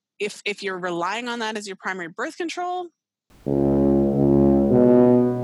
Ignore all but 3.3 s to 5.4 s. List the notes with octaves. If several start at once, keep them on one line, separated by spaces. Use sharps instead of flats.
C#2
C#2
B2